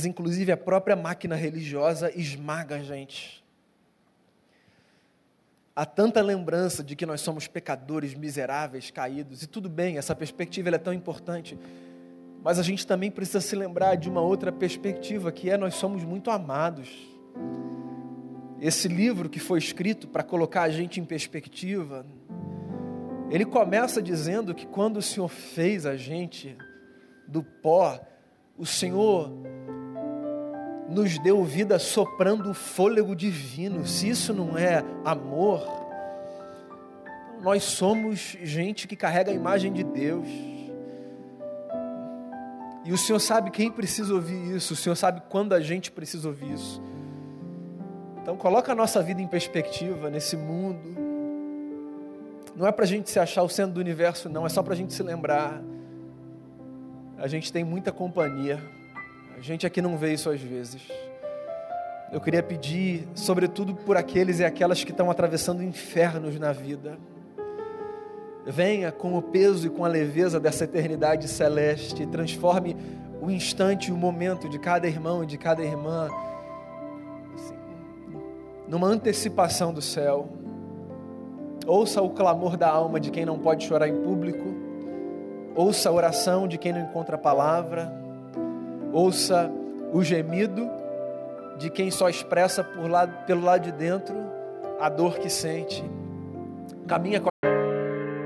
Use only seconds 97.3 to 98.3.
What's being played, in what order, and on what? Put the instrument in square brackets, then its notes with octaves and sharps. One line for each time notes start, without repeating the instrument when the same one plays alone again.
[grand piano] D3 G#3 D4 G#4 C5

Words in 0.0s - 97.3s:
inclusive, a própria máquina religiosa esmaga a gente. Há tanta lembrança de que nós somos pecadores, miseráveis, caídos, e tudo bem, essa perspectiva é tão importante, mas a gente também precisa se lembrar de uma outra perspectiva, que é nós somos muito amados. Esse livro que foi escrito para colocar a gente em perspectiva, ele começa dizendo que quando o Senhor fez a gente do pó, o Senhor nos deu vida soprando o fôlego divino. Se isso não é amor, nós somos gente que carrega a imagem de Deus. E o Senhor sabe quem precisa ouvir isso, o Senhor sabe quando a gente precisa ouvir isso. Então coloca a nossa vida em perspectiva nesse mundo não é para a gente se achar o centro do universo, não, é só para a gente se lembrar. A gente tem muita companhia, a gente aqui não vê isso às vezes. Eu queria pedir, sobretudo por aqueles e aquelas que estão atravessando infernos na vida, venha com o peso e com a leveza dessa eternidade celeste e transforme o instante, o momento de cada irmão e de cada irmã, assim, numa antecipação do céu. Ouça o clamor da alma de quem não pode chorar em público, ouça a oração de quem não encontra palavra, ouça o gemido de quem só expressa lado, pelo lado de dentro a dor que sente. Caminha com